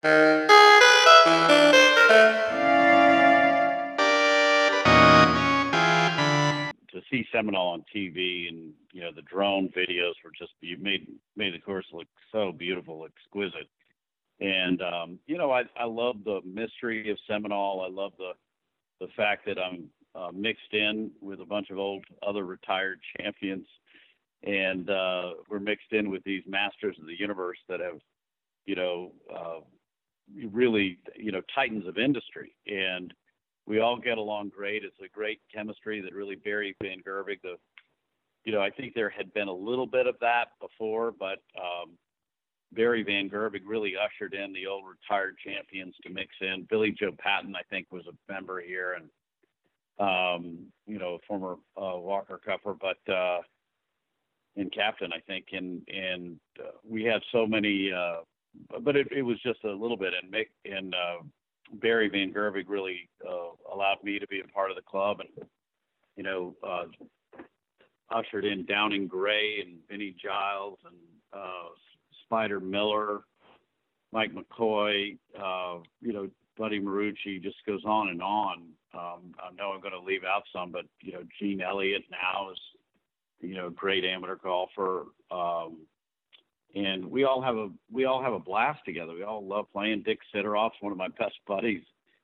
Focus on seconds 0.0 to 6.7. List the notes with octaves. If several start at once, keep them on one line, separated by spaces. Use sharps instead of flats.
D#3
G#4
B4
E5
E3
D4
C5
A#4
A3
C#4 E4 D5 F5
D4 G4 A#4 D5
B4
E2 A#2 C#4 D#4 F#4 D#5
C#4
E3 F4 G#4 G5
D3 B5